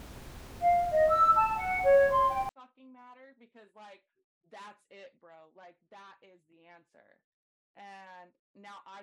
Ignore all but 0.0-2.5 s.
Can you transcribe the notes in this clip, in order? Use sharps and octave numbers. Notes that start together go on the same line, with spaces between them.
F5
D#5
E6
A5
F#5
C#5
C6
G5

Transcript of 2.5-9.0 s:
fucking matter? Because like that's it bro. Like that is the answer and now i